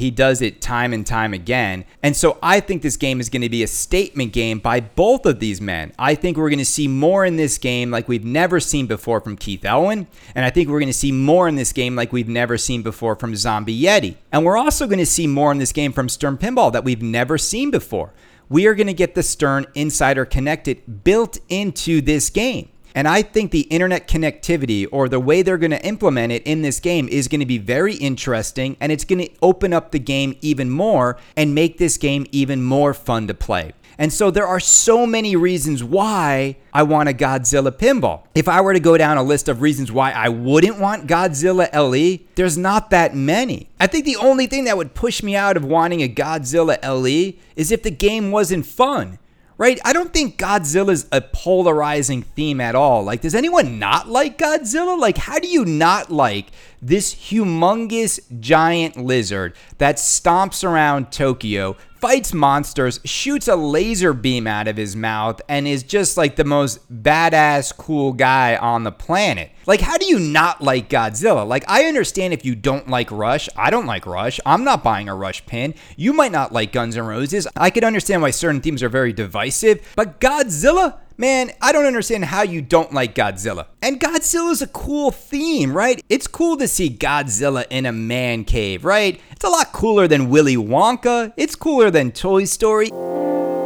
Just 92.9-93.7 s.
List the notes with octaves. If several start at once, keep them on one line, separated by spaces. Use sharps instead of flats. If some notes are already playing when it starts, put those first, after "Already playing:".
Already playing: F2 C3 F3
D4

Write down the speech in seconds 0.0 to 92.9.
He does it time and time again. And so I think this game is going to be a statement game by both of these men. I think we're going to see more in this game like we've never seen before from Keith Elwin. And I think we're going to see more in this game like we've never seen before from Zombie Yeti. And we're also going to see more in this game from Stern Pinball that we've never seen before. We are going to get the Stern Insider Connected built into this game. And I think the internet connectivity or the way they're going to implement it in this game is going to be very interesting and it's going to open up the game even more and make this game even more fun to play. And so there are so many reasons why I want a Godzilla pinball. If I were to go down a list of reasons why I wouldn't want Godzilla LE, there's not that many. I think the only thing that would push me out of wanting a Godzilla LE is if the game wasn't fun right? I don't think Godzilla's a polarizing theme at all. Like, does anyone not like Godzilla? Like, how do you not like this humongous giant lizard that stomps around Tokyo, fights monsters, shoots a laser beam out of his mouth, and is just like the most badass, cool guy on the planet. Like, how do you not like Godzilla? Like, I understand if you don't like Rush. I don't like Rush. I'm not buying a Rush pin. You might not like Guns N' Roses. I could understand why certain themes are very divisive, but Godzilla? Man, I don't understand how you don't like Godzilla. And Godzilla is a cool theme, right? It's cool to see Godzilla in a man cave, right? It's a lot cooler than Willy Wonka. It's cooler than Toy Story.